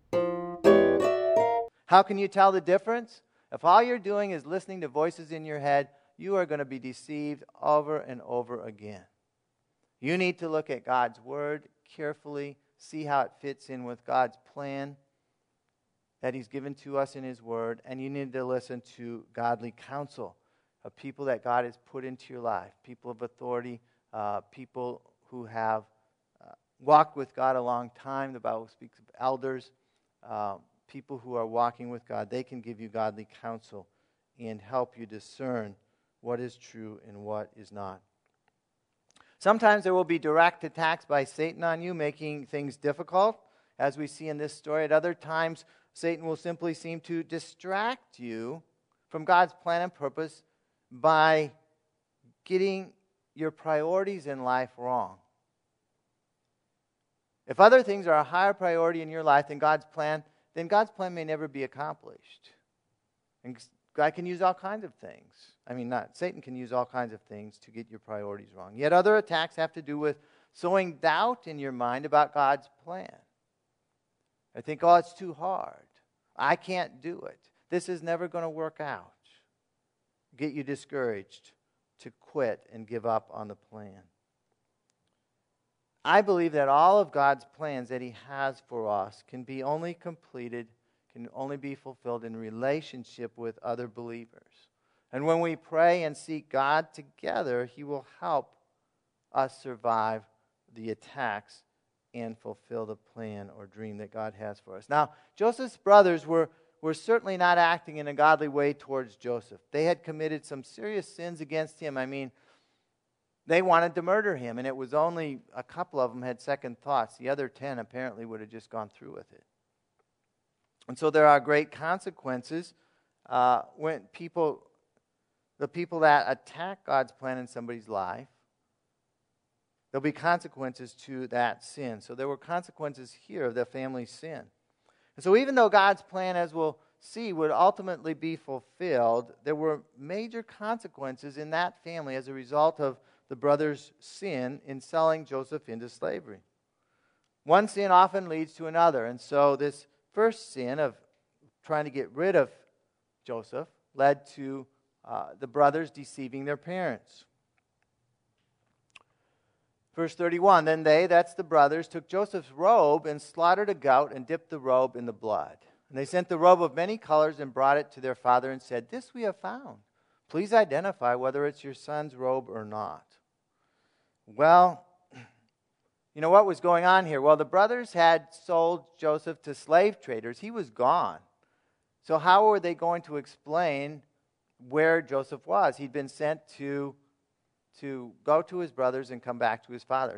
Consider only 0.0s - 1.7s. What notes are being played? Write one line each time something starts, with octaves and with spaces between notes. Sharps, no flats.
F3
E2 G#3 G4 B4 C#5 D5
F#4 D5 E5
A#4 F5